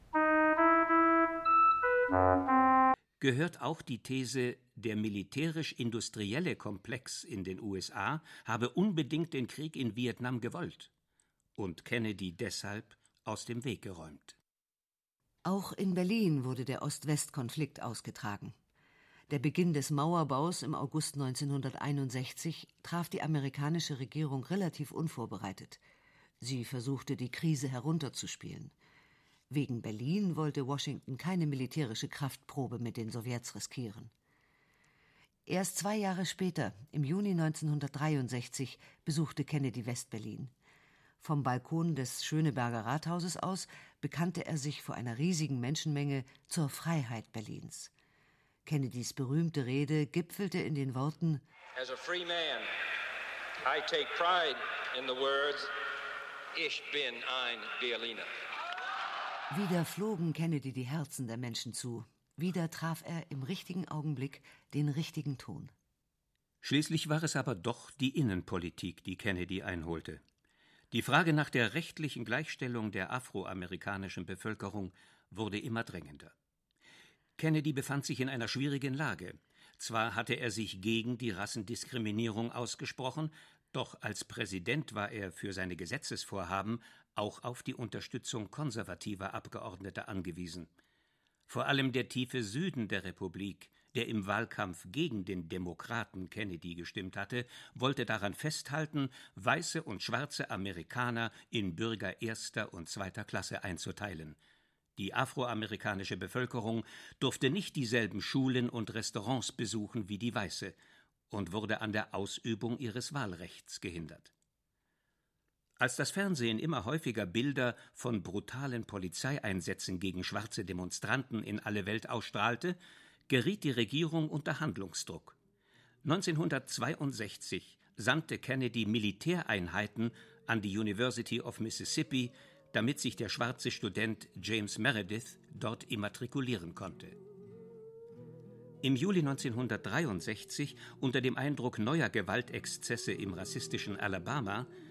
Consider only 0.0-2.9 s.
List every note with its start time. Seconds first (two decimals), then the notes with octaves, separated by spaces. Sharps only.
0.14 D#4
0.57 E4
0.88 E4
1.45 E6
1.83 B4
2.11 F#2
2.47 C4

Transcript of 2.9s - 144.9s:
gehört auch die These, der militärisch-industrielle Komplex in den USA habe unbedingt den Krieg in Vietnam gewollt und Kennedy deshalb aus dem Weg geräumt. Auch in Berlin wurde der Ost-West-Konflikt ausgetragen. Der Beginn des Mauerbaus im August 1961 traf die amerikanische Regierung relativ unvorbereitet. Sie versuchte, die Krise herunterzuspielen. Wegen Berlin wollte Washington keine militärische Kraftprobe mit den Sowjets riskieren. Erst zwei Jahre später, im Juni 1963, besuchte Kennedy Westberlin. Vom Balkon des Schöneberger Rathauses aus bekannte er sich vor einer riesigen Menschenmenge zur Freiheit Berlins. Kennedys berühmte Rede gipfelte in den Worten As a free man, I take pride in the words Ich bin ein Berliner. Wieder flogen Kennedy die Herzen der Menschen zu. Wieder traf er im richtigen Augenblick den richtigen Ton. Schließlich war es aber doch die Innenpolitik, die Kennedy einholte. Die Frage nach der rechtlichen Gleichstellung der afroamerikanischen Bevölkerung wurde immer drängender. Kennedy befand sich in einer schwierigen Lage. Zwar hatte er sich gegen die Rassendiskriminierung ausgesprochen, doch als Präsident war er für seine Gesetzesvorhaben auch auf die Unterstützung konservativer Abgeordneter angewiesen. Vor allem der tiefe Süden der Republik, der im Wahlkampf gegen den Demokraten Kennedy gestimmt hatte, wollte daran festhalten, weiße und schwarze Amerikaner in Bürger erster und zweiter Klasse einzuteilen. Die afroamerikanische Bevölkerung durfte nicht dieselben Schulen und Restaurants besuchen wie die weiße, und wurde an der Ausübung ihres Wahlrechts gehindert. Als das Fernsehen immer häufiger Bilder von brutalen Polizeieinsätzen gegen schwarze Demonstranten in alle Welt ausstrahlte, geriet die Regierung unter Handlungsdruck. 1962 sandte Kennedy Militäreinheiten an die University of Mississippi, damit sich der schwarze Student James Meredith dort immatrikulieren konnte. Im Juli 1963, unter dem Eindruck neuer Gewaltexzesse im rassistischen Alabama,